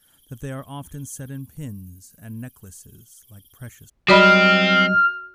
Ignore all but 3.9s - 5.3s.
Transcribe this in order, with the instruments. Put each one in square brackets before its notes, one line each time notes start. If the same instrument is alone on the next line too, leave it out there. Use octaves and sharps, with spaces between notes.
[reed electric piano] F#3 G3 D#5 [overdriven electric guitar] C4 [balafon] F#4 D5 B5 [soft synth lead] F6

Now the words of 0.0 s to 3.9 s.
that they are often set in pins and necklaces like precious